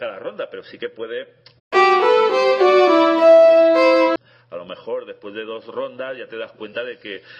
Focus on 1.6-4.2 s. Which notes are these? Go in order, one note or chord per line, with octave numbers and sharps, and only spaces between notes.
F#4 G4
A4 B4
G4 C5
F#4 D5
E4
E5
E4
C5